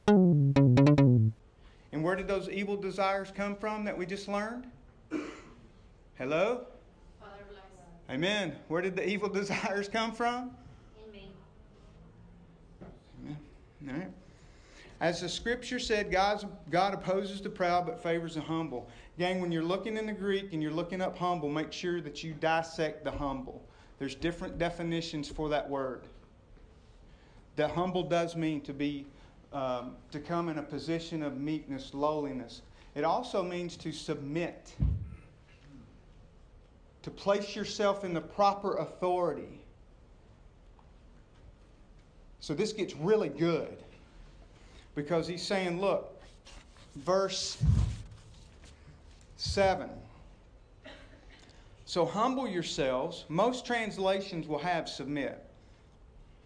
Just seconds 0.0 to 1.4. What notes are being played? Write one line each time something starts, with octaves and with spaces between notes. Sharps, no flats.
G#3
F#3
F3
D3
C#3
C#3
B2
C#3
D3
C#3
B2
A2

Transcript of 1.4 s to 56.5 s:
And where did those evil desires come from that we just learned? Hello? Father bless. Amen. Where did the evil desires come from? In me. Amen. All right. As the scripture said, God's, God opposes the proud but favors the humble. Gang, when you're looking in the Greek and you're looking up humble, make sure that you dissect the humble. There's different definitions for that word. The humble does mean to be um, to come in a position of meekness, lowliness. It also means to submit, to place yourself in the proper authority. So this gets really good because he's saying, look, verse 7. So humble yourselves. Most translations will have submit.